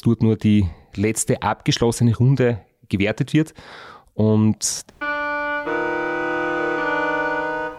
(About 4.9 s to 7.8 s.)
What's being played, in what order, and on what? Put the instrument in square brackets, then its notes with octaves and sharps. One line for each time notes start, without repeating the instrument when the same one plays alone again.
[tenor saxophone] D4
[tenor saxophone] A#2 [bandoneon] D#3 D#4 B4
[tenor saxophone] D4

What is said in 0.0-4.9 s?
dort nur die letzte abgeschlossene Runde gewertet wird und